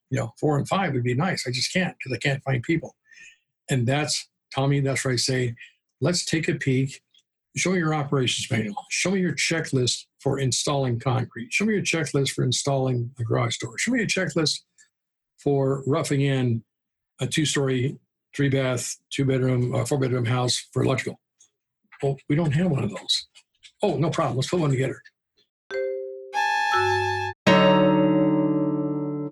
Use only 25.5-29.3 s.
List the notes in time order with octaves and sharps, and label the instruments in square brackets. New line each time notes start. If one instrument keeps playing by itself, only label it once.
[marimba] G4 C5
[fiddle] G#5 A5
[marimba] G2 F#4 E6
[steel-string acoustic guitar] D3 F#3 D#4 C#5 A#5